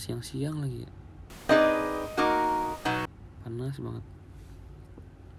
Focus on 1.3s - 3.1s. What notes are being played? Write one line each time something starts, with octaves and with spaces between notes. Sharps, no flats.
C4 D#4 G#4 B4 D5 D#5
A#3 D#4 F#4 A#4
B2 F#3 B3 D#4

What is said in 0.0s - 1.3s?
siang-siang lagi ya.